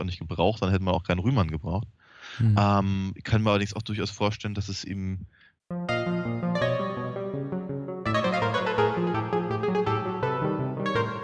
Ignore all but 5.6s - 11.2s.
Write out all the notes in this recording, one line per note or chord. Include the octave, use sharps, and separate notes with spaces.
F3
A#2 D#5 F5
F3
A#2
F3
D5
B2 C#5 D#5
G3
B2
G3
C#3
F#3
C#3
F#3
A2 D5 E5
C#5 D#5
F#3 C5 D5
D#5 F5
A2 A#4 C5
B4 C#5
F#3
A4 B4
A2 G#4 A#4
F3
G#4
A2 G4 A4
F3 G#4
A2 G4
G#4
F#3
G#4
A2 G4 A4
F#3
C3 A4 B4
D#3 G3
C3
D#3 G3
C#5
A2 A#4 C5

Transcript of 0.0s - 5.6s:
auch nicht gebraucht, dann hätte man auch keinen Rühmann gebraucht. Mhm. Ähm, ich kann mir allerdings auch durchaus vorstellen, dass es ihm